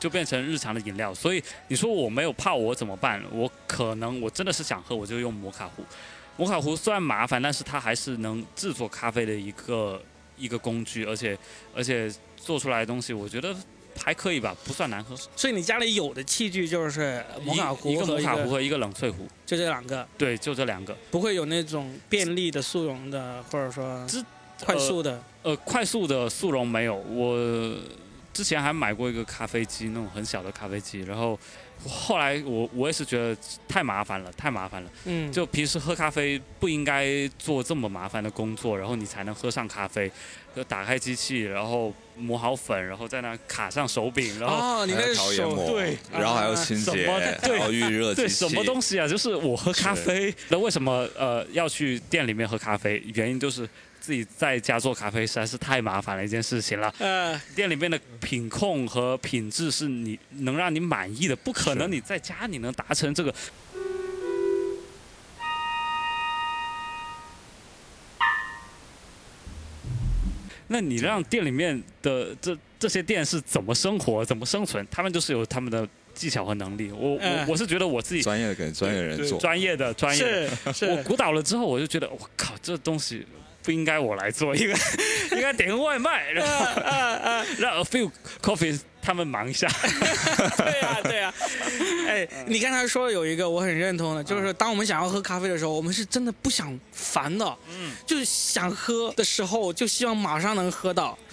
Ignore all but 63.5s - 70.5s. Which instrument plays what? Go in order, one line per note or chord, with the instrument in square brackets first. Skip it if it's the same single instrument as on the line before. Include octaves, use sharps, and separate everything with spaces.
[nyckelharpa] F#4 G4
[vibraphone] F4 G4 [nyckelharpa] B4
[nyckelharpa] A#5 D#6
[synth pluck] A#5 C6 D6 D#6 A6 A#6
[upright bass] D#2
G#2 B2
E1
G3 D#4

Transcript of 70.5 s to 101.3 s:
那你让店里面的这这些店是怎么生活、怎么生存？他们就是有他们的技巧和能力。我嗯我我是觉得我自己专业的给专业人做，专业的专业的，是是，我鼓捣了之后，我就觉得我靠，这东西不应该我来做，应该 应该点个外卖，然后啊啊，让 A few coffee 他们忙一下。对呀、对呀、哎，你刚才说有一个我很认同的，就是当我们想要喝咖啡的时候，我们是真的不想烦的，嗯，就是想喝的时候就希望马上能喝到，